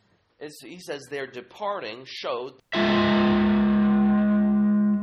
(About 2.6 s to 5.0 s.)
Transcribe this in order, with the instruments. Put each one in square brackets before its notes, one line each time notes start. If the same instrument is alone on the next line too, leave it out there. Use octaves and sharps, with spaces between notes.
[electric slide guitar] G#3 F4 E5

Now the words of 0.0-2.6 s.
he says their departing showed